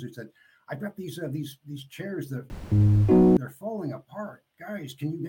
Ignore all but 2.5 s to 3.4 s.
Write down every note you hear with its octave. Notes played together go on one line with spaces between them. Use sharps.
G#2
F#3 B3 D#4 F#4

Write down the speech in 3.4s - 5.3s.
they're falling apart. Guys, can you